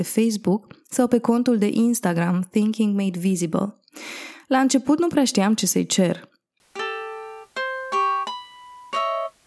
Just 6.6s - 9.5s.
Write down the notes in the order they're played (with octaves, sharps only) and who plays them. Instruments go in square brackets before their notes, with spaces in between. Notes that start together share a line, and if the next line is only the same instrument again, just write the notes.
[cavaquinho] G4 A4
C5
G4 C#6
B5
C#5 D#5 E5